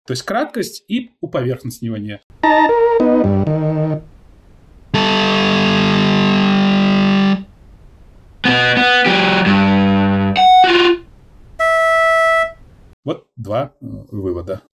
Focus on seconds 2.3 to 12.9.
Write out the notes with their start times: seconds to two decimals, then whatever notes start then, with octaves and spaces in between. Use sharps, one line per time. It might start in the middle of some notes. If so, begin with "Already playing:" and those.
2.44 D#4 A5 A#5
2.69 A#4
3.00 B3 D#4
3.24 G2
3.47 D#3
4.94 G3 A4
8.45 B2 B3
8.77 B3
9.06 F#3 G4
9.46 G2
10.37 F#5
10.64 F4 F#4
11.60 E5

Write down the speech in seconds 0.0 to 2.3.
То есть краткость и уповерхностнивание.